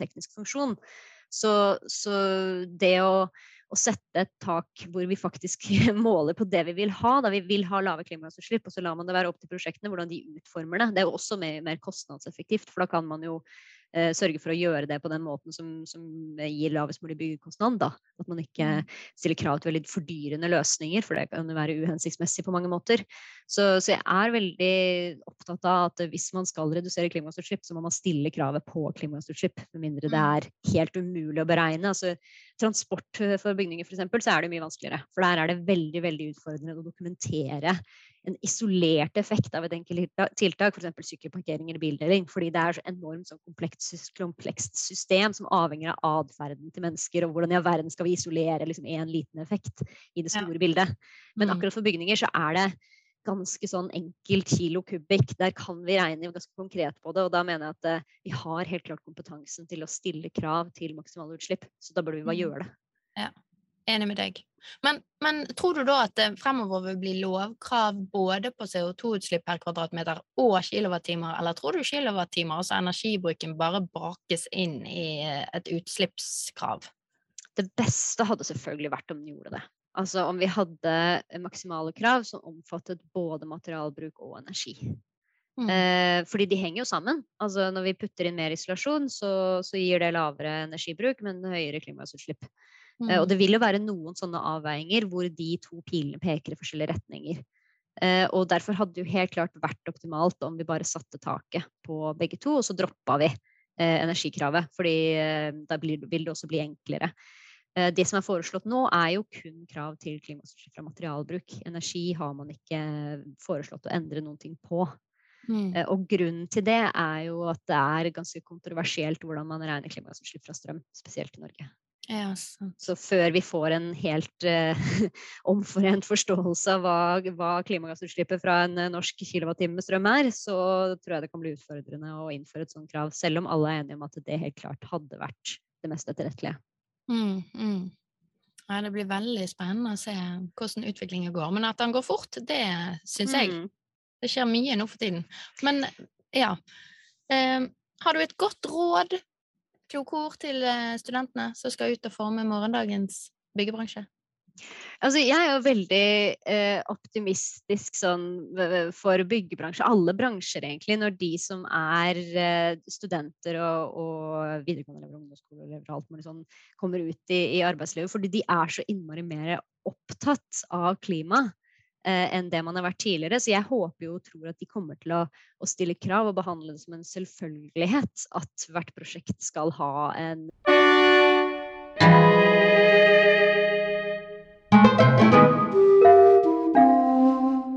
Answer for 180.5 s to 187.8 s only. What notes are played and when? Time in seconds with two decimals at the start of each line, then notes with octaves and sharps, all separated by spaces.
180.67 D4 F#4 D5
182.00 E3 F3 G3 G#4 D#5
184.72 G#3 A3
184.84 C5
184.98 C3 C5 E5
185.18 G3 A3 E4
185.32 D#3 G#3 B3
185.73 G4
186.01 A#4 F5
186.45 E4
186.75 C4 D4 F5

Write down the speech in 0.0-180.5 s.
teknisk funksjon. Så, så det å å sette et tak hvor vi faktisk måler på det vi vil ha. Da vi vil ha lave klimagassutslipp, og så lar man det være opp til prosjektene hvordan de utformer det. Det er jo også mer, mer kostnadseffektivt, for da kan man jo sørge for å gjøre det på den måten som, som gir lavest mulig byggekostnad. Da. At man ikke stiller krav til veldig fordyrende løsninger, for det kan være uhensiktsmessig på mange måter. Så, så jeg er veldig opptatt av at hvis man skal redusere klimagassutslipp, så må man stille kravet på klimagassutslipp, med mindre det er helt umulig å beregne. Altså, transport for bygninger eksempel, så er det mye vanskeligere. For der er det veldig veldig utfordrende å dokumentere en isolert effekt av et enkelt tiltak, f.eks. sykkelparkering eller bildeling. Fordi det er så enormt sånn komplekst, komplekst system som avhenger av atferden til mennesker, og hvordan i all verden skal vi isolere liksom én liten effekt i det store ja. bildet. Men Mm. akkurat for bygninger så er det ganske sånn enkelt kilo kubikk. Der kan vi regne ganske konkret på det, og da mener jeg at uh, vi har helt klart kompetansen til å stille krav til maksimale utslipp. Så da burde vi bare gjøre det. Ja, enig med deg. Men, men, tror du da at det fremover vil bli lovkrav både på CO2-utslipp per kvadratmeter og kilowattimer, eller tror du kilowattimer, altså energibruken, bare bakes inn i et utslippskrav? Det beste hadde selvfølgelig vært om den gjorde det. Altså om vi hadde maksimale krav som omfattet både materialbruk og energi. Mm. Eh, fordi de henger jo sammen. Altså når vi putter inn mer isolasjon, så, så gir det lavere energibruk, men høyere klimagassutslipp. Mm. Eh, og det vil jo være noen sånne avveininger hvor de to pilene peker i forskjellige retninger. Eh, og derfor hadde det jo helt klart vært optimalt om vi bare satte taket på begge to, og så droppa vi eh, energikravet. fordi da vil det også bli enklere. Det som er foreslått nå, er jo kun krav til klimautslipp fra materialbruk. Energi har man ikke foreslått å endre noen ting på. Mm. Og grunnen til det er jo at det er ganske kontroversielt hvordan man regner klimautslipp fra strøm, spesielt i Norge. Ja, så før vi får en helt eh, omforent forståelse av hva, hva klimagassutslippet fra en uh, norsk kilowattime med strøm er, så tror jeg det kan bli utfordrende å innføre et sånt krav, selv om alle er enige om at det helt klart hadde vært det mest etterrettelige. Mm, mm. Ja, det blir veldig spennende å se hvordan utviklingen går. Men at den går fort, det syns jeg. Mm. Det skjer mye nå for tiden. Men ja. Eh, har du et godt råd, kloke ord, til studentene som skal ut og forme morgendagens byggebransje? Altså, jeg er jo veldig eh, optimistisk sånn for byggebransje, alle bransjer egentlig, når de som er eh, studenter og, og videregående elever, ungdomsskoleelever og alt mulig sånn, kommer ut i, i, arbeidslivet. Fordi de er så innmari mer opptatt av klima eh, enn det man har vært tidligere. Så jeg håper og tror at de kommer til å, å, stille krav og behandle det som en selvfølgelighet at hvert prosjekt skal ha en,